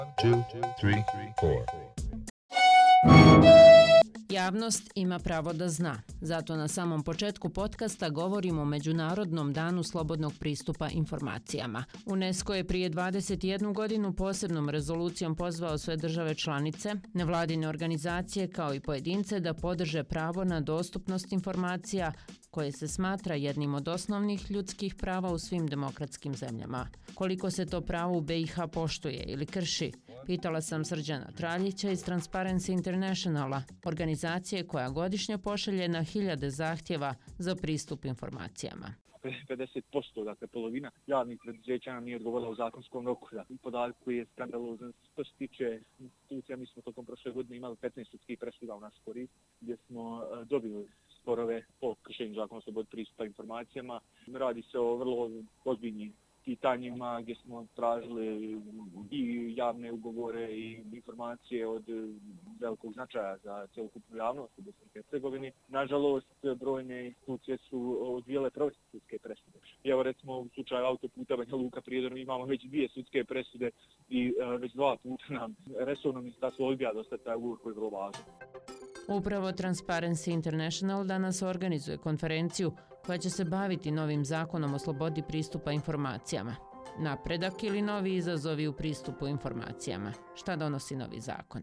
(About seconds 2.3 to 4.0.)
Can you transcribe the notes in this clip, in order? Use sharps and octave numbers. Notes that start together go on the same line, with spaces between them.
F#5
G#1 E2 C3 D#3 C#6
E5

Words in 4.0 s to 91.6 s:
Javnost ima pravo da zna. Zato na samom početku podcasta govorimo o Međunarodnom danu slobodnog pristupa informacijama. UNESCO je prije 21 godinu posebnom rezolucijom pozvao sve države članice, nevladine organizacije kao i pojedince da podrže pravo na dostupnost informacija koje se smatra jednim od osnovnih ljudskih prava u svim demokratskim zemljama. Koliko se to pravo u BiH poštuje ili krši? Pitala sam Srđana Traljića iz Transparency Internationala, organizacije koja godišnje pošalje na hiljade zahtjeva za pristup informacijama. 50%, dakle polovina javnih preduzeća nam nije odgovorila u zakonskom roku. Dakle, podatak koji je skandalozan što se tiče institucija, mi smo tokom prošle godine imali 15 sudskih presuda u naš korist, gdje smo e, dobili sporove po kršenju zakona slobod pristupa informacijama. Radi se o vrlo ozbiljnim pitanjima gdje smo tražili i javne ugovore i informacije od e, velikog značaja za celokupnu javnost u Bosni i Hercegovini. Nažalost, brojne institucije su odvijele provesti sudske presude. I evo recimo u slučaju autoputa Banja Luka Prijedor imamo već dvije sudske presude i e, već dva puta nam resorno ministarstvo odbija dosta taj ugovor koji je vrlo važan. Upravo Transparency International danas organizuje konferenciju koja će se baviti novim zakonom o slobodi pristupa informacijama. Napredak ili novi izazovi u pristupu informacijama? Šta donosi novi zakon?